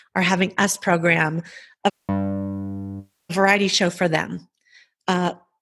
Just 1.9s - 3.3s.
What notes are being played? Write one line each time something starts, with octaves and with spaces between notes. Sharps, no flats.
G2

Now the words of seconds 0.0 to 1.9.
are having us program a